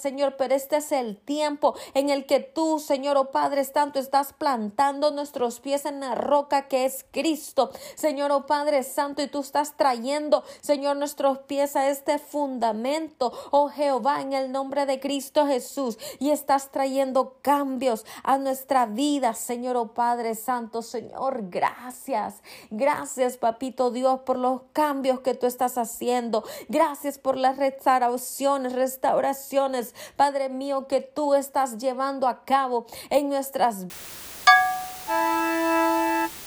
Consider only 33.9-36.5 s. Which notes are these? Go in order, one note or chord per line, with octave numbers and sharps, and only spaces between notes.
F#5 D6 G#6
E4 A5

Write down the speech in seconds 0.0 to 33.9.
Señor, pero este es el tiempo en el que tú, Señor oh Padre Santo, estás plantando nuestros pies en la roca que es Cristo, Señor oh Padre Santo, y tú estás trayendo, Señor, nuestros pies a este fundamento, oh Jehová, en el nombre de Cristo Jesús, y estás trayendo cambios a nuestra vida, Señor oh Padre Santo, Señor, gracias, gracias, papito Dios, por los cambios que tú estás haciendo. Gracias por las restauraciones, restauraciones, Padre mío, que tú estás llevando a cabo en nuestras